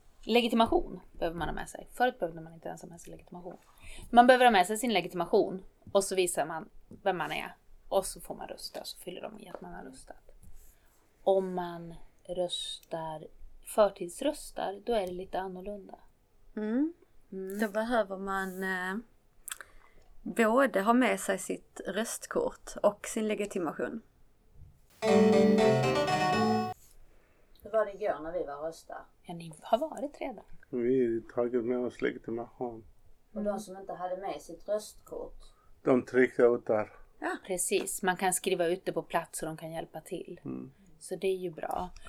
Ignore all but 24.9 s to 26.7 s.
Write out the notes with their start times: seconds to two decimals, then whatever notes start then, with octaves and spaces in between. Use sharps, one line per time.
25.03 A3
25.08 A2 F#3 G3
25.33 D2 G3
25.58 C3 F#3 A3
25.83 D#2 C4
25.95 D4
26.07 D#3 F#3 F#4
26.20 F#4
26.33 A1 F#4